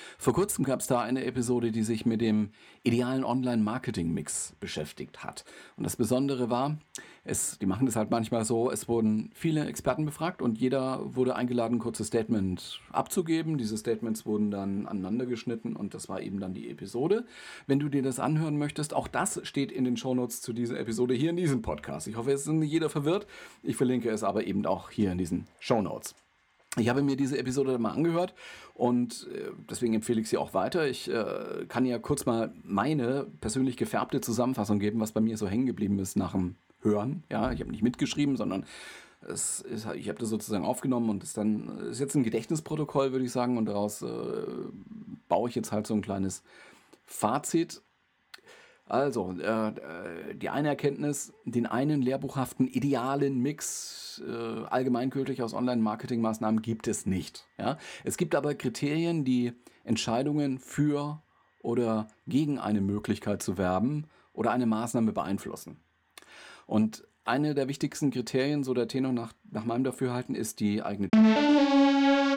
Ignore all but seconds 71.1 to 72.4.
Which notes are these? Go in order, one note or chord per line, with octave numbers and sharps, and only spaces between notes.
A3
D4
D4
C#4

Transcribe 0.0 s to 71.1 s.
vor kurzem gab es da eine Episode, die sich mit dem idealen Online-Marketing-Mix beschäftigt hat. Und das Besondere war, es, die machen das halt manchmal so, es wurden viele Experten befragt und jeder wurde eingeladen, ein kurzes Statement abzugeben. Diese Statements wurden dann aneinander geschnitten und das war eben dann die Episode. Wenn du dir das anhören möchtest, auch das steht in den Shownotes zu dieser Episode hier in diesem Podcast. Ich hoffe, es ist nicht jeder verwirrt. Ich verlinke es aber eben auch hier in diesen Shownotes. Ich habe mir diese Episode mal angehört und äh, deswegen empfehle ich sie auch weiter. Ich äh, kann ja kurz mal meine persönlich gefärbte Zusammenfassung geben, was bei mir so hängen geblieben ist nach dem hören. Ja, ich habe nicht mitgeschrieben, sondern ist, ich habe das sozusagen aufgenommen und ist dann ist jetzt ein Gedächtnisprotokoll, würde ich sagen, und daraus äh, baue ich jetzt halt so ein kleines Fazit. Also, äh, äh die eine Erkenntnis, den einen lehrbuchhaften idealen Mix äh, allgemeingültig aus Online-Marketing-Maßnahmen gibt es nicht. Ja? Es gibt aber Kriterien, die Entscheidungen für oder gegen eine Möglichkeit zu werben oder eine Maßnahme beeinflussen. Und eine der wichtigsten Kriterien, so der Tenor nach, nach meinem Dafürhalten, ist die eigene